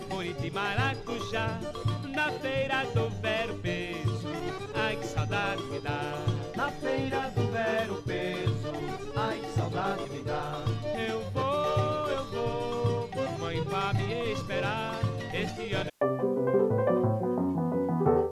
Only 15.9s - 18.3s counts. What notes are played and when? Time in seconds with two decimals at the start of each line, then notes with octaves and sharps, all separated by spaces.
16.01 C3 D5
16.19 G3 B3 C5
16.36 C3 B4
16.47 C5
16.53 G3 B3
16.59 A4
16.70 A2 B4
16.78 C5
16.87 F#3 B3 D5
16.96 C5
17.03 A2
17.20 F#3 B3
17.38 F#2
17.55 E3 B3
17.72 F#2 B4
17.89 E3 B3
18.00 G4
18.06 E2 A4
18.16 G4